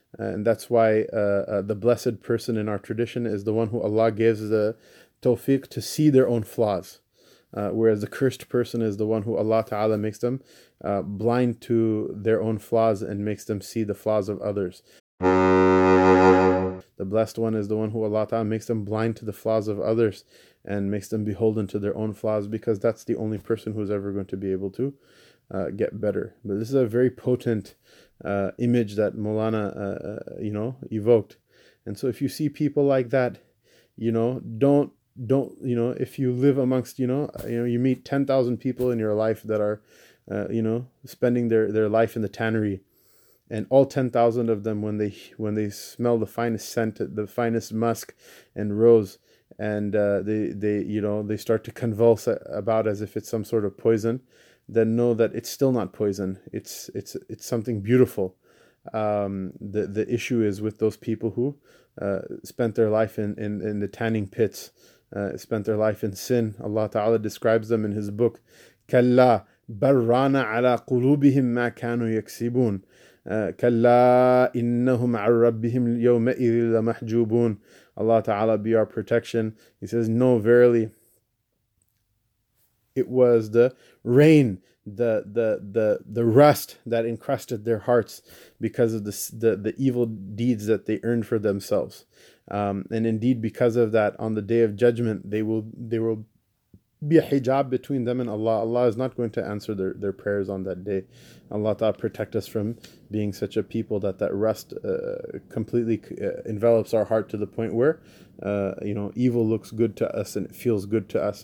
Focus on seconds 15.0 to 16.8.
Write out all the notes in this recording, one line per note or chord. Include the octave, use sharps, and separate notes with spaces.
F#2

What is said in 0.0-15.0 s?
And that's why uh, uh, the blessed person in our tradition is the one who Allah gives the tawfiq to see their own flaws. Uh, whereas the cursed person is the one who Allah Ta'ala makes them uh, blind to their own flaws and makes them see the flaws of others.